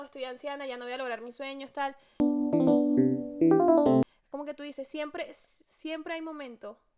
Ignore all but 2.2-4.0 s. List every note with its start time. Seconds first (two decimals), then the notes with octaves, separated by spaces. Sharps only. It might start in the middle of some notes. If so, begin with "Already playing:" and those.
Already playing: B3 D4
2.53 E3 D4
2.60 C4
2.67 B3 D4
2.97 C3
3.41 E3
3.51 G4
3.60 F4
3.68 E4
3.77 D4
3.86 C3 A3 C4